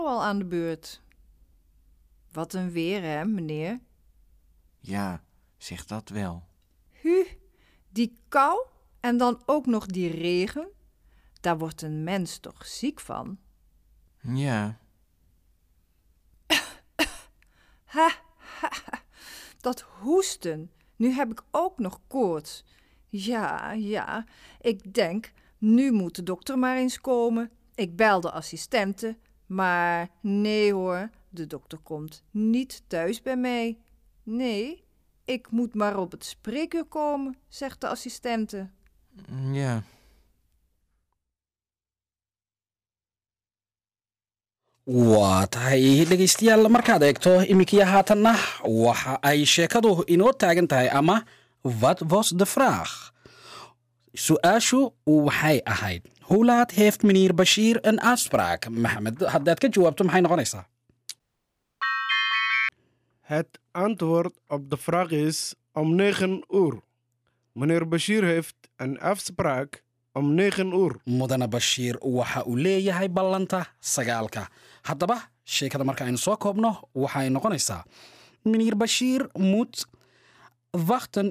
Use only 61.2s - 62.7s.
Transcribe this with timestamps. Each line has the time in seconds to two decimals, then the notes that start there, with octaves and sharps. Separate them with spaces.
61.82 C#6 E6 G6 A#6
62.09 C#6 A6 A#6 C7 D#7 G7
62.31 C#6 A6 B6 C#7 D#7
62.50 G6 C#7 D7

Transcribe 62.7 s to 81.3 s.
Het antwoord op de vraag is om 9 uur. Meneer Bashir heeft een afspraak om 9 uur. mudane bashiir waxa uu leeyahay ballanta sagaalka haddaba sheekada marka aynu soo koobno waxay noqonaysaa meneer bashiir moet wachten